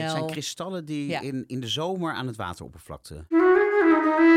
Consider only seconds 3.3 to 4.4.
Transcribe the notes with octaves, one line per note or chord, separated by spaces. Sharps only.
E4
F#4
G#4
G#4
E4
D#4
D#4
E4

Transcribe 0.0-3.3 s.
Het zijn kristallen die Ja. in, in de zomer aan het wateroppervlakte.